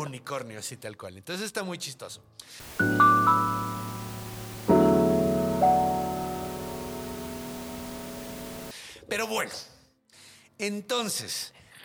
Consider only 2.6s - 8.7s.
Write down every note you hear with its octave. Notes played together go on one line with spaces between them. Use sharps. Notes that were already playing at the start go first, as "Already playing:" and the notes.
A2 F#3 B3 D4 F#6
D6 F#6
B5 E6
E2 D3 F#3 A3 E4
D5 F#5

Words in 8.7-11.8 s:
Pero bueno, entonces,